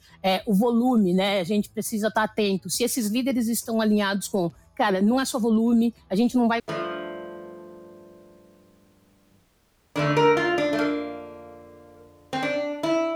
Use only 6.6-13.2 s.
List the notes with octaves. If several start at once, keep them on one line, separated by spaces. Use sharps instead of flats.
G2 F3 A3
F2 D3 A3 D4
A#4
F4
D4
A3
A#3
C4
D4
E4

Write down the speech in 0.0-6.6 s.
é, o volume, né? A gente precisa estar tá atento. Se esses líderes estão alinhados com, cara, não é só volume, a gente não vai